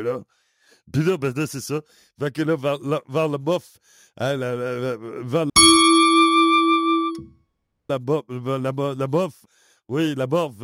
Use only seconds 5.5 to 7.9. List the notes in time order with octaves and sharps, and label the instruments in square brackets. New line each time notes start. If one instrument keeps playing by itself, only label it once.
[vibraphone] E4 [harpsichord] C#6 [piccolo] D6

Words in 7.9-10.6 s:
vers la mof, oui, la morve,